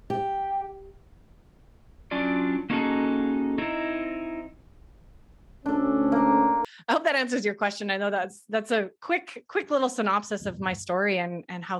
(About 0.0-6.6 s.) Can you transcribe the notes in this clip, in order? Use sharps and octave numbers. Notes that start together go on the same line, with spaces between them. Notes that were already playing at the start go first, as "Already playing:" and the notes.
G4
F#3 C#4 D4 F4 D5
A#3 C#4 D#4 F#4 G#4 A4
C4 D#4 E4
D2 C#4 D4 A4
A#3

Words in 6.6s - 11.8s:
I hope that answers your question. I know that's, that's a quick, quick little synopsis of my story and, and how